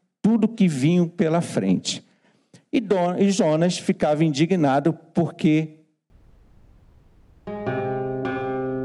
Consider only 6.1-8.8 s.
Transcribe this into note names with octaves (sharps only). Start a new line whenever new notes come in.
G#3
C3
C3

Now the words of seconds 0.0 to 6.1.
tudo que vinham pela frente. E Jonas ficava indignado porque